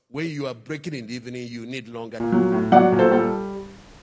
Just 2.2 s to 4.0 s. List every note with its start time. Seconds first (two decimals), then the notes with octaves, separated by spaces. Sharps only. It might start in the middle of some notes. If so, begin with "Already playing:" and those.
Already playing: A#2
2.32 F#3
2.52 A2
2.72 F#3 D5 F#5
2.92 A#2
2.99 A4 C5
3.11 G3 A4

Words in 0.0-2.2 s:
when you are breaking in the evening, you need longer